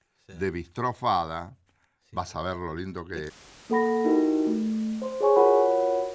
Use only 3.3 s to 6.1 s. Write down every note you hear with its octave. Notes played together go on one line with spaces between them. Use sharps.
A#3 A4 F#5 B5 A#6
D#4 E4 F#4 G4 A#4
A3
C5 C6
G#4 C#5 G#5 C#6
F4 F#4 A#4 C#5 F#5 B5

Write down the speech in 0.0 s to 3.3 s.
Sí. de Bistrofada. Vas a ver lo lindo que ¿De es.